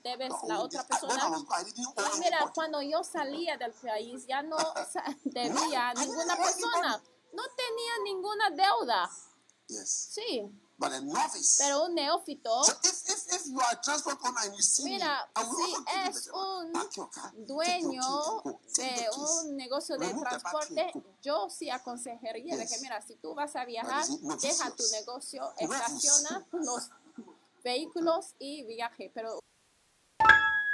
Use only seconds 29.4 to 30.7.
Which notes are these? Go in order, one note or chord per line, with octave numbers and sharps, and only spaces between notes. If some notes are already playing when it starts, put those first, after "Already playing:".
A5 E6 G#6